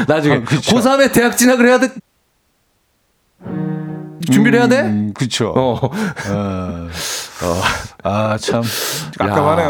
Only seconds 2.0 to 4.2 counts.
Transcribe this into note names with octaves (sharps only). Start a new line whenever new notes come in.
D#3 F#3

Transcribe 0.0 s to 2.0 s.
나중에 고3에 대학 진학을 해야 돼?